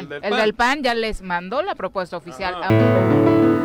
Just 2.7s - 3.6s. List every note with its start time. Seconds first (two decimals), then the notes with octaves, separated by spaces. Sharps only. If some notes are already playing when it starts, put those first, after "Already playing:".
Already playing: G1 A2 E4
2.79 B3
2.95 F#3
3.10 D3
3.26 E4
3.42 B3